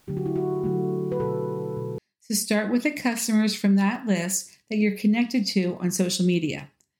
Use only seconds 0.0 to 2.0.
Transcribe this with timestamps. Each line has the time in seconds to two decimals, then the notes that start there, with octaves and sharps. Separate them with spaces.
0.07 D3 F#3 A3 G4
0.17 F#4
0.26 E4
0.36 F#4
0.64 D3 F#3 A3
1.12 B4
1.20 B2 A3 A4
1.77 B2 A3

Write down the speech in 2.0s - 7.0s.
So start with the customers from that list that you're connected to on social media.